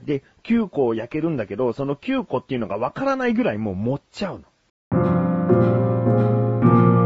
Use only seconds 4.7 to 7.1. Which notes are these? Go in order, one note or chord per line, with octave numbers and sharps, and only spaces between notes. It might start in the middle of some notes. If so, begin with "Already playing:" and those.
G2 F3 C4 F4
A#2 G3 C4 F4
A#2 G#3 C4 F4
A#2 F3 A#3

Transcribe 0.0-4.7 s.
で、9個焼けるんだけど、その9個っていうのがわからないぐらいもう持っちゃうの。